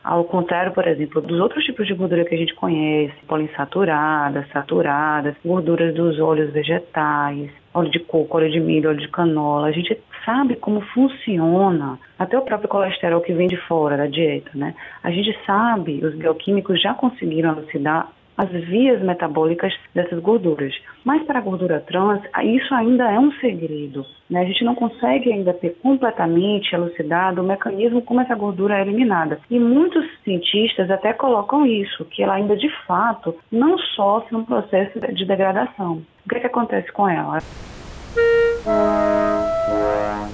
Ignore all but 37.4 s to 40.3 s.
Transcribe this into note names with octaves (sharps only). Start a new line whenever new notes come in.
A#4
G#3 D#4 E5
G#2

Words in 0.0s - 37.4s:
Ao contrário, por exemplo, dos outros tipos de gordura que a gente conhece, poliinsaturadas, saturadas, gorduras dos óleos vegetais, óleo de coco, óleo de milho, óleo de canola. A gente sabe como funciona até o próprio colesterol que vem de fora da dieta, né? A gente sabe, os bioquímicos já conseguiram elucidar as vias metabólicas dessas gorduras. Mas para a gordura trans, isso ainda é um segredo. Né? A gente não consegue ainda ter completamente elucidado o mecanismo como essa gordura é eliminada. E muitos cientistas até colocam isso, que ela ainda de fato não sofre um processo de degradação. O que, é que acontece com ela?